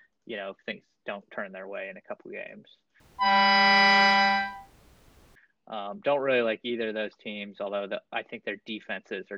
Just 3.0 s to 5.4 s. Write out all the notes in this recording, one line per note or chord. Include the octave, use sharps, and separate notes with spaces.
G5 B5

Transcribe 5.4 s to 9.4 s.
Um, don't really like either of those teams, although the, I think their defenses are